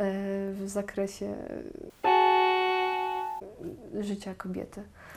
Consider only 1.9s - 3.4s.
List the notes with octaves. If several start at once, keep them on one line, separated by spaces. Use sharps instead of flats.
F#4 G#5 A5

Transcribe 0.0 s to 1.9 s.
w zakresie